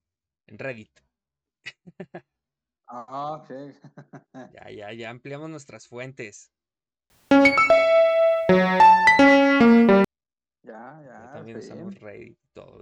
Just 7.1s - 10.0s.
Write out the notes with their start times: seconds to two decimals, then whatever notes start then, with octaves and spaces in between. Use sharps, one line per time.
7.31 C#4
7.45 C#7
7.58 E6
7.70 E5
8.49 F#3
8.80 A5
9.07 B6
9.19 C#4
9.60 A#3
9.89 G3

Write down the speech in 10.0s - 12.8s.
Ya, ya. también usamos Reddit y todo.